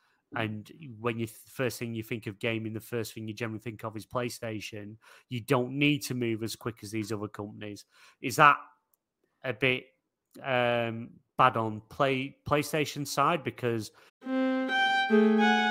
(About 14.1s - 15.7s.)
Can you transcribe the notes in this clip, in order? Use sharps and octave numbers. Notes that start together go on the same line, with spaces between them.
C4
G5
A3 G#4
F#5 G#5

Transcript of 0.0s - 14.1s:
and when you first thing you think of gaming, the first thing you generally think of is PlayStation. You don't need to move as quick as these other companies. Is that a bit um, bad on play PlayStation side because